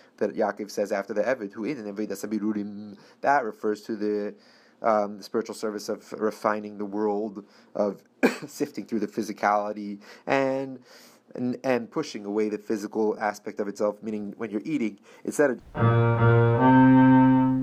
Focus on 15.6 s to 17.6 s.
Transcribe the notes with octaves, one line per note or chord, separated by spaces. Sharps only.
A#2
A#2
C3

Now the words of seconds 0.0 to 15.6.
that Yaakov says after the Evid? Who in Evid That refers to the um, the spiritual service of refining the world, of sifting through the physicality, and and, and pushing away the physical aspect of itself, meaning when you're eating, instead of